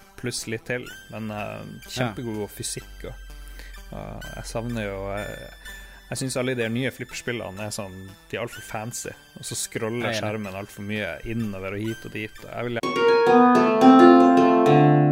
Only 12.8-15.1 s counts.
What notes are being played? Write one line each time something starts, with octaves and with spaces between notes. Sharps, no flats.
C#6
A#4
G#5
B3
A3
C4
F4
C5
A3
D3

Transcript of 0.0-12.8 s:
pluss litt til. Men eh, kjempegod fysikk. Og, og jeg savner jo eh, Jeg syns alle de nye flipperspillene er sånn De er altfor fancy. Og så scroller er skjermen altfor mye innover og hit og dit. Og jeg vil